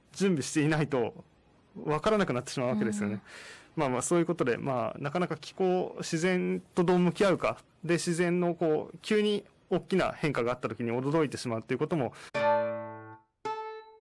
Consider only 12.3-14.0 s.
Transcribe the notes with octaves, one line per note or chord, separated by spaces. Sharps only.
A2 F3 A3 D5
A4